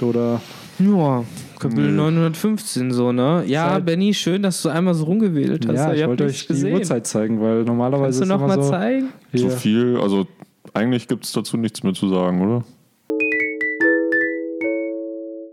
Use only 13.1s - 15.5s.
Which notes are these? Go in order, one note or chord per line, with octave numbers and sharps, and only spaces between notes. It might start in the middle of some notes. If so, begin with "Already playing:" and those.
Already playing: D#4 A4 C#5
D#7
B6
C#7
B6
E4 G#4 B4 A6
A6
B6
E4 A4 C#5 C#7